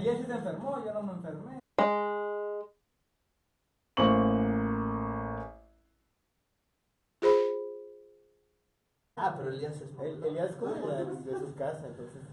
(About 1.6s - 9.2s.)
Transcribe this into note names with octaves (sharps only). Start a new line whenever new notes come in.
G#3
A1 A#3 C5 C#6 F#7
F4 G#4 C5 B5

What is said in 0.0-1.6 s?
Elías sí se enfermó, yo no me enfermé.